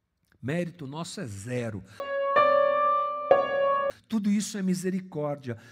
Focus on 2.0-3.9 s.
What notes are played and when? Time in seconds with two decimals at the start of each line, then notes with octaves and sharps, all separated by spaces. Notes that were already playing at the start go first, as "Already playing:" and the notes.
Already playing: C#5 C#6
2.36 D5 D6
3.31 C#5 C#6